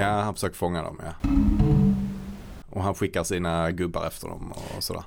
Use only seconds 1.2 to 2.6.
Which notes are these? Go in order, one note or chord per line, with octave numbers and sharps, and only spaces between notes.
C#4
G#3
D#4
D3
G3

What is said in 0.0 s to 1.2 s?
Ja, han försöker fånga dem ja.